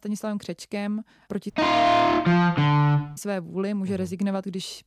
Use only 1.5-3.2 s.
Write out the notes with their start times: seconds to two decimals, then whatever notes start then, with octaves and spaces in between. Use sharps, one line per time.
1.58 D#4 F4
2.26 F3
2.57 D3